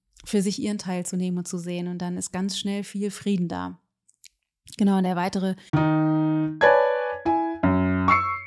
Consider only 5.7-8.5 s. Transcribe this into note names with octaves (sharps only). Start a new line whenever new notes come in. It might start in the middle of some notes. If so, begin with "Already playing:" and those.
D#3 D#4
B4 C#5 D5 G#5 A5 G#6
E4 G#5
F#2
C#6 E6 C7 C#7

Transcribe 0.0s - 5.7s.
für sich ihren Teil zu nehmen und zu sehen und dann ist ganz schnell viel Frieden da. Genau, und der weitere